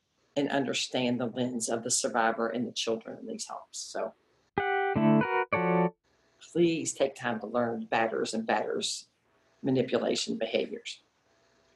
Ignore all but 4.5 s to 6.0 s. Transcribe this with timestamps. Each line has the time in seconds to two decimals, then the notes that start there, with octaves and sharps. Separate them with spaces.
4.58 G4 F#5
4.96 D3 A3 E4
5.21 F#4 A#4 B4
5.53 F3 F#4 A4 C#5 D5